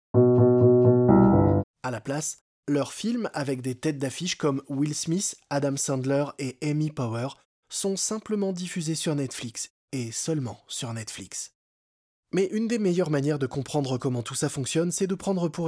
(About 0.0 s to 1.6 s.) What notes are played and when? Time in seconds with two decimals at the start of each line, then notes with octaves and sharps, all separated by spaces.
0.14 B2
0.38 B2
0.61 B2
0.85 B2
1.08 C2
1.32 G1